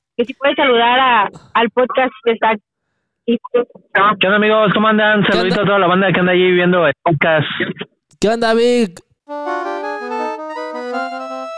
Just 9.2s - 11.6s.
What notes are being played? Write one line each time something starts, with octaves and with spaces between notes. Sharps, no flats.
D4
F4 F#4 F#5
D4 G4 G5
G#4 G#5
B3
A4 A5
D#4
D#4
A#5
D#4 B4 B5
B3 B4 B5
C4 F5 F6
C4
E5 E6
C4